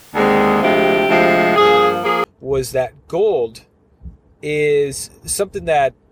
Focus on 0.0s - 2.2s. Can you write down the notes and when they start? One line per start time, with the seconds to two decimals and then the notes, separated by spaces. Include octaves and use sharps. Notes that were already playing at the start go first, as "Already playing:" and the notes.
0.14 D#2 D3 G#3 C4
0.62 D2 C3 F3 G#3 G4
1.09 D2 C3 F3 G#3
1.56 G2 F3 A#3 G#4
2.04 F3 A#3 G#4